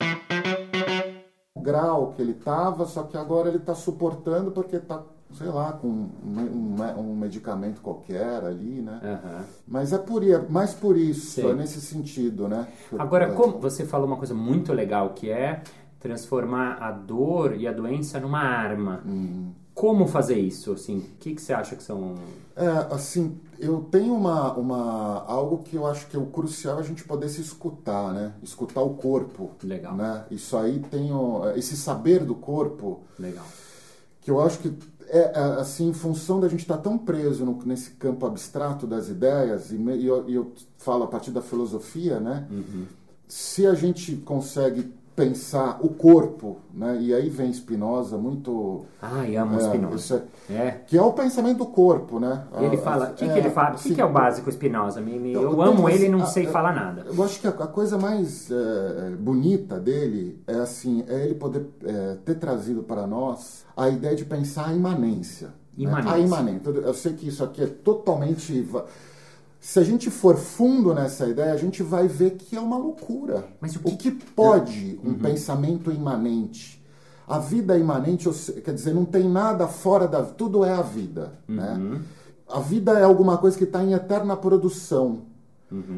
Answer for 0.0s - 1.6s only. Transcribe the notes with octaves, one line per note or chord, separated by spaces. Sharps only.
E3
F3
F#3
F#3
F#3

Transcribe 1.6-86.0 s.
grau que ele estava só que agora ele está suportando porque está sei lá com um, um, um, medicamento qualquer ali né? Uhum. mas é por mais por isso é nesse sentido né? Agora como você falou uma coisa muito legal que é transformar a dor e a doença numa arma. Uhum. Como fazer isso? Assim, o que, que você acha que são? É, assim, eu tenho uma, uma algo que eu acho que é o crucial é a gente poder se escutar, né? Escutar o corpo. Legal. Né? Isso aí tem o, esse saber do corpo. Legal. Que eu acho que é, é assim, em função da gente estar tá tão preso no, nesse campo abstrato das ideias e, e, eu, e, eu, falo a partir da filosofia, né? Uhum. Se a gente consegue pensar o corpo, né? E aí vem Spinoza muito. Ah, amo é, Spinoza. É, é, Que é o pensamento do corpo, né? Ele fala. O que, é, que ele fala? O que, que, é o básico Spinoza? Me, me, eu, eu amo ele e não a, sei a, falar nada. Eu acho que a, a coisa mais é, bonita dele é assim, é ele poder é, ter trazido para nós a ideia de pensar a imanência. Imanência. Né? A imanência. Eu sei que isso aqui é totalmente se a gente for fundo nessa ideia, a gente vai ver que é uma loucura. Mas o que, o que pode um uhum. pensamento imanente? A vida é imanente, quer dizer, não tem nada fora da tudo é a vida, né? uhum. né? A vida é alguma coisa que está em eterna produção. Uhum.